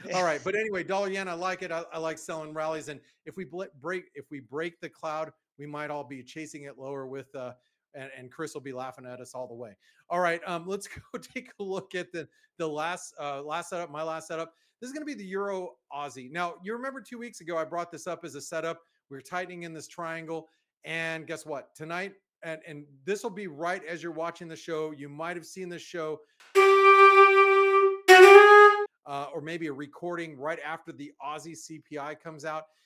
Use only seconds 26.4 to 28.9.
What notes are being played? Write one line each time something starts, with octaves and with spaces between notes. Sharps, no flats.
G4
F#4
G4
G#4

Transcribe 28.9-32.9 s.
uh, or maybe a recording right after the Aussie CPI comes out.